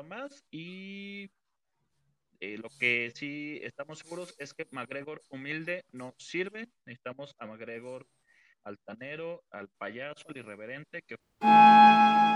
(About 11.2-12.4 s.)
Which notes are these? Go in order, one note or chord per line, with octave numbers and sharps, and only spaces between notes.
A3 G#5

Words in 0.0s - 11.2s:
más. Y lo que sí estamos seguros es que McGregor humilde no sirve. Necesitamos a McGregor altanero, al payaso, al irreverente, que